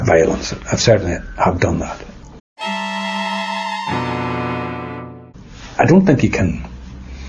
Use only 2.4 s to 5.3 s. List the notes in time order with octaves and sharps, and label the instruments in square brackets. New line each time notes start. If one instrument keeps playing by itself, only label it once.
[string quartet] G3 E5 [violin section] A5 A#5 C6
[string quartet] F2 B2 D3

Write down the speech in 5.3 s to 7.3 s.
I don't think you can